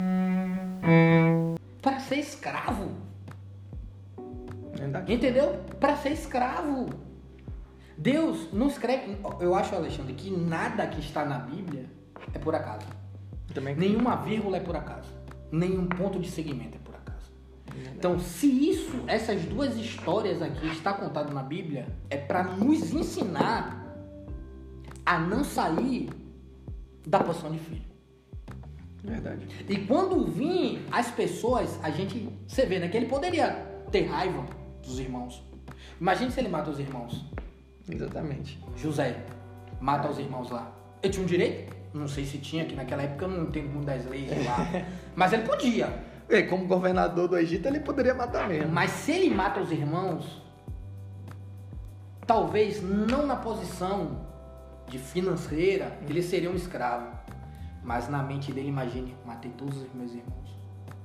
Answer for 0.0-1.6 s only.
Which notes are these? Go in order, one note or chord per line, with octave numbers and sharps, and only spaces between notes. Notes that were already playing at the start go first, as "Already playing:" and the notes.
Already playing: F#3
E3